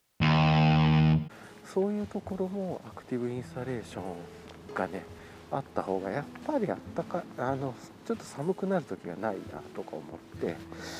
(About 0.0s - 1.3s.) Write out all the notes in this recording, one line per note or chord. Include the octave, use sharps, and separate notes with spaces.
D#2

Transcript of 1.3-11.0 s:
そういうところもアクティブインサレーションがねあった方がやっぱりあったかあのちょっと寒くなる時がないなとか思って